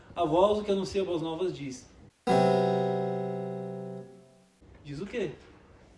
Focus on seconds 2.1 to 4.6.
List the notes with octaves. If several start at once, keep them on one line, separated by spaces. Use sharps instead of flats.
C3 F#3 B3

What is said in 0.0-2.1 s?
A voz do que anuncia boas novas diz.